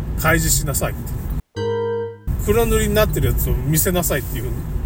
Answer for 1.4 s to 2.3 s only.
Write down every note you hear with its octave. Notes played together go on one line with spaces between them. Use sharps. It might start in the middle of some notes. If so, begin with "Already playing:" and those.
G#2 A#4 B5 G6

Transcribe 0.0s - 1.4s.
開示しなさいって。